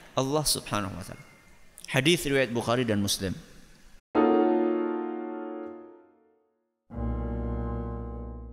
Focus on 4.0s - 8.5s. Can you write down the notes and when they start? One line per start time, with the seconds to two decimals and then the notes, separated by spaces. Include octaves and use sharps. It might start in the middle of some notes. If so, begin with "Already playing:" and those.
4.15 A#3 C#4 D#4 F4 F#4 A4
6.92 B1 A#2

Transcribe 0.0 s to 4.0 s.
Allah Subhanahu Wa Taala. Hadis riwayat Bukhari dan Muslim.